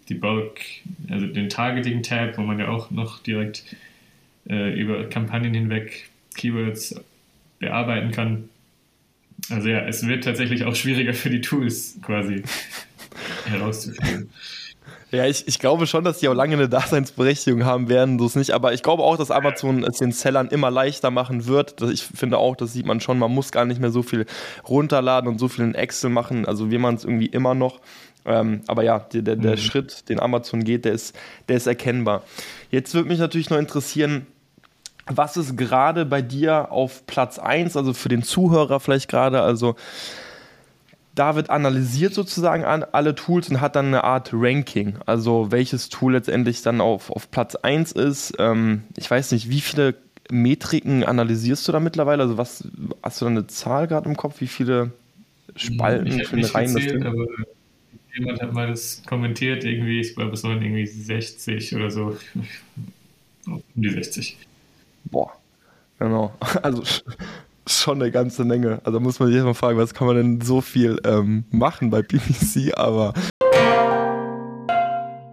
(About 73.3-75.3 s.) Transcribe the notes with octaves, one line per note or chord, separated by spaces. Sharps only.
C5
C3 G3 A#3 A#4
F5
G5
F5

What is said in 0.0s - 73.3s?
die Bulk, also den Targeting-Tab, wo man ja auch noch direkt äh, über Kampagnen hinweg Keywords bearbeiten kann. Also ja, es wird tatsächlich auch schwieriger für die Tools quasi herauszufinden. Ja, ich, ich glaube schon, dass die auch lange eine Daseinsberechtigung haben werden, so ist nicht. Aber ich glaube auch, dass Amazon es den Sellern immer leichter machen wird. Ich finde auch, das sieht man schon, man muss gar nicht mehr so viel runterladen und so viel in Excel machen. Also wie man es irgendwie immer noch. Ähm, aber ja, der, der, der mhm. Schritt, den Amazon geht, der ist, der ist erkennbar. Jetzt würde mich natürlich noch interessieren, was ist gerade bei dir auf Platz 1, also für den Zuhörer vielleicht gerade, also David analysiert sozusagen alle Tools und hat dann eine Art Ranking. Also welches Tool letztendlich dann auf, auf Platz 1 ist. Ähm, ich weiß nicht, wie viele Metriken analysierst du da mittlerweile? Also was hast du da eine Zahl gerade im Kopf? Wie viele Spalten, ich viele Reihen das Ding? Aber jemand hat mal das kommentiert, irgendwie, ich glaube, es waren irgendwie 60 oder so. Um die 60. Boah, genau. Also schon eine ganze Menge. Also muss man sich erstmal fragen, was kann man denn so viel ähm, machen bei BBC, aber